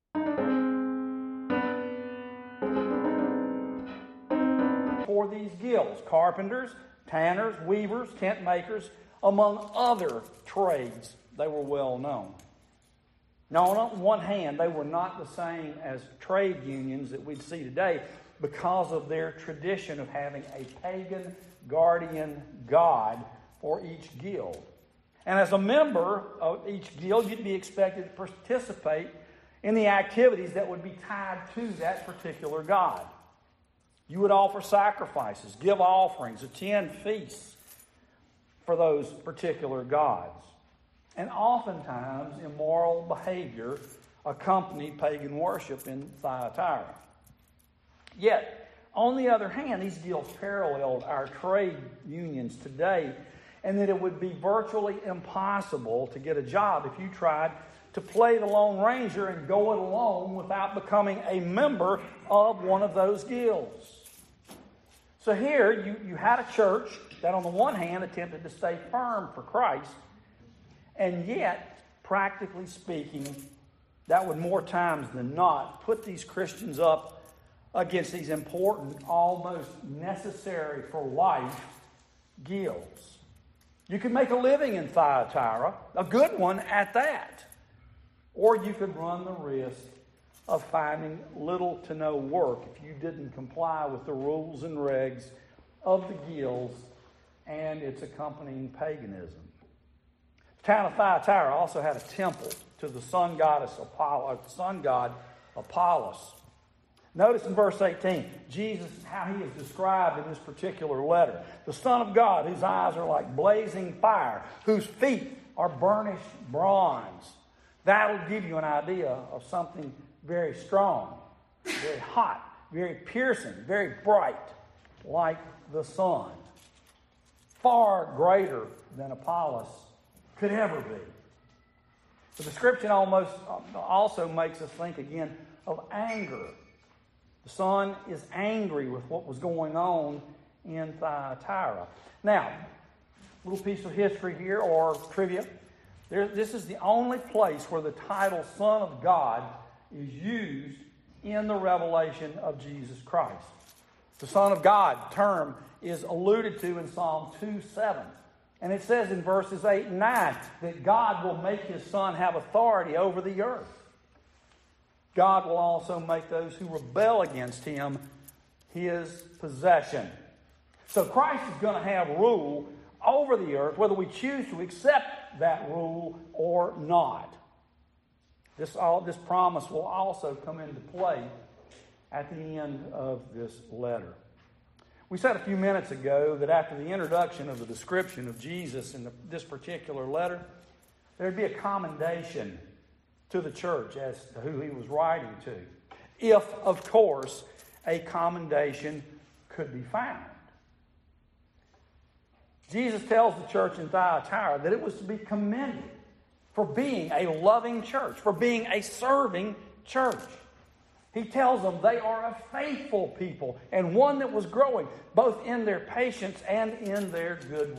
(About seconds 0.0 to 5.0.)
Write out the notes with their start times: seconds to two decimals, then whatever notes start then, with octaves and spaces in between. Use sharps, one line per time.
0.15 D#4
0.26 D4
0.38 G#3 C4
1.50 B3 D4
2.62 G#3 C4
2.76 G#3 C4
2.90 B3 D4
3.04 C4 D#4
3.18 B3 D4
4.30 C4 D#4
4.59 B3 D4
4.87 B3 D4